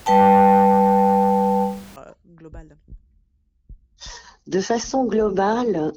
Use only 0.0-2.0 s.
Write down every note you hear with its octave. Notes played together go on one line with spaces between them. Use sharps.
G3 B4 G5 A5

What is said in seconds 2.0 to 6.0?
euh, globale? De façon globale